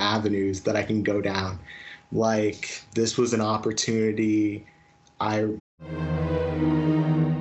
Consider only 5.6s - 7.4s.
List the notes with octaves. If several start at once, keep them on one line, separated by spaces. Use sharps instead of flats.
E2 D#3 C5
B4
D#4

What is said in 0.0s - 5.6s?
avenues that I can go down. Like this was an opportunity. I